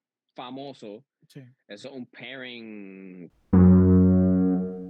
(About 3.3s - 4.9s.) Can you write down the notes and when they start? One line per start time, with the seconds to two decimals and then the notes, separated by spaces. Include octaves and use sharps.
3.53 F#2